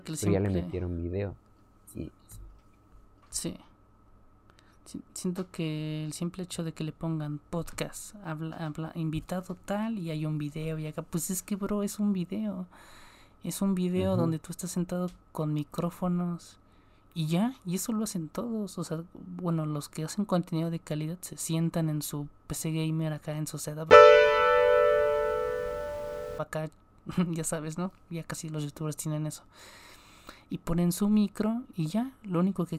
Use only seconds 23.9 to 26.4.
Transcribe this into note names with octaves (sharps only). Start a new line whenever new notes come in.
A4 B4 D5 E6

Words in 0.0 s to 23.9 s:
que el pero ya le metieron video. Y... Sí. Siento que el simple hecho de que le pongan podcast, habla, habla, invitado tal y hay un video y acá, pues es que bro, es un video. Es un video donde tú estás sentado con micrófonos y ya, y eso lo hacen todos. O sea, bueno, los que hacen contenido de calidad se sientan en su PC gamer acá, en su setup